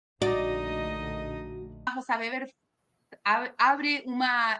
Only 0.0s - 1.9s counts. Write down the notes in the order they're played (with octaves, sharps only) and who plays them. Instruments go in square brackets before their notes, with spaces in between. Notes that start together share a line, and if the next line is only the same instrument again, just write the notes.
[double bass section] A#1 D3 A3 [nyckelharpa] D#4 D#5 [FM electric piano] F#4 [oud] D5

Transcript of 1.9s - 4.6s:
Rosa Weber abre uma